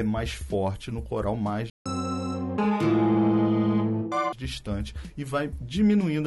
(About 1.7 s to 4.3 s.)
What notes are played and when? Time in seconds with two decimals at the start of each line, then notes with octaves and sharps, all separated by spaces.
1.86 F#2 C4 E6
2.58 G#3 G#4 A4
2.80 A2 E3 F3
4.12 D5 F#5 C6 D6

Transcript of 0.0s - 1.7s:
mais forte no coral mais